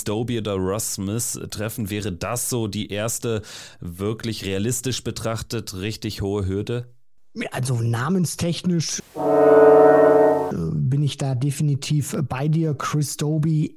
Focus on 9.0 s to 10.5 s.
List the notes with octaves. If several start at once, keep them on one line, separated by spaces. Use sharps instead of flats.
F#2 D3 D#4 F#4 A4